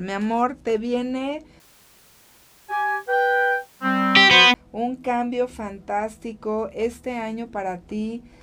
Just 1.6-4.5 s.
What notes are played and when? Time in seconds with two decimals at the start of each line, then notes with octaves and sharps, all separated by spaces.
2.70 G4 G#5
3.08 B4 G5
3.82 G3 C4
4.16 G4
4.31 F3 B3 F#4 C5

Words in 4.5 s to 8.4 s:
un cambio fantástico este año para ti.